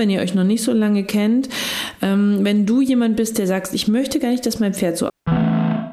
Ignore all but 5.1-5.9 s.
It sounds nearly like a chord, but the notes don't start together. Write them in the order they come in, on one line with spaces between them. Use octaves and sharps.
E3 B3 A3